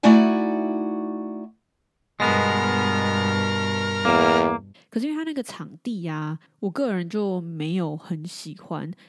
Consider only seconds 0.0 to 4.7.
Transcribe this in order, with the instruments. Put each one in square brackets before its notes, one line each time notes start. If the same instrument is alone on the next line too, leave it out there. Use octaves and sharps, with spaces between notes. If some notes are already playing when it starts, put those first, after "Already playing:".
[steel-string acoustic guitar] A3 D#4 E4 F#4 D5 G#5
[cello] G2 B2 [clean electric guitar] G#3 B3 [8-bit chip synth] A#4 F6 A#6
[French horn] E2 [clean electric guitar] A#3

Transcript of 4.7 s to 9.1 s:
可是因为它那个场地呀、我个人就没有很喜欢，